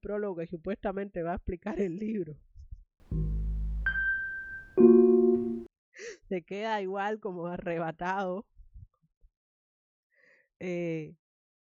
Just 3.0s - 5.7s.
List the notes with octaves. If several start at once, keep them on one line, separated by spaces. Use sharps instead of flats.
G#1
G6
A#3 F4 F#4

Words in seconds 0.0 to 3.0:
prólogo que supuestamente va a explicar el libro,